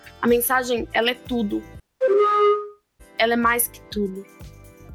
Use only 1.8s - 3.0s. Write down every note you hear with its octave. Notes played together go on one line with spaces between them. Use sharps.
C5
G4
G#4